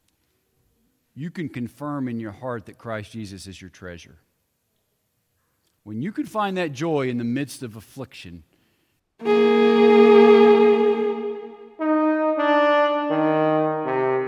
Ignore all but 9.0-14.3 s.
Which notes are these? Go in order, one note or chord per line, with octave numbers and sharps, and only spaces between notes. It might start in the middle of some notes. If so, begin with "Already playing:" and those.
A#3 G#4
D#4
D4
D#3
C3